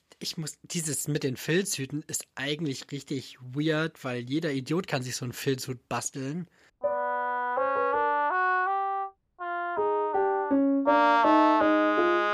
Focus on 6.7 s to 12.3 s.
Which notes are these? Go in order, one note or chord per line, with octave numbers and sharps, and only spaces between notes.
B3 D5
C#4 C5
B4
D4 A#4
F#4
G4
F4
D#4 G#4
D4 G4
C#4
A#3 D4
A3 D#4
G#3 D#4
F4